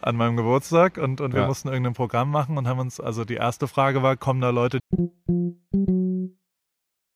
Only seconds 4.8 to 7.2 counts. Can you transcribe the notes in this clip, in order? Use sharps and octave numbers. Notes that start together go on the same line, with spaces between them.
F#3
F3
F3
G3
F#3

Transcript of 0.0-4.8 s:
an meinem Geburtstag und, und wir Ja. mussten irgendein Programm machen und haben uns, also die erste Frage war, kommen da Leute,